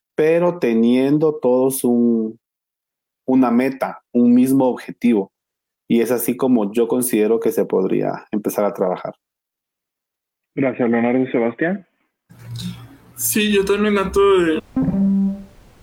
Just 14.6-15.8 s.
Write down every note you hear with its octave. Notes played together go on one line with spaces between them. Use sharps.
C4
E3
F#3
G3